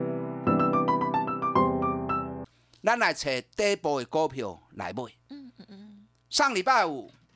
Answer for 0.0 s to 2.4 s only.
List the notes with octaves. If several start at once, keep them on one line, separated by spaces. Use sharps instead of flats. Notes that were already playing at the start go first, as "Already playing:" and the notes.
Already playing: C3 E3 G3 B3
C3 E3 G3 B3 D4 E6
E6
D6
B5
B5
A5
E6
D6
E2 C3 G3 C4 C6
D6
E6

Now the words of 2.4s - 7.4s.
咱来找底部的股票来买。上礼拜五，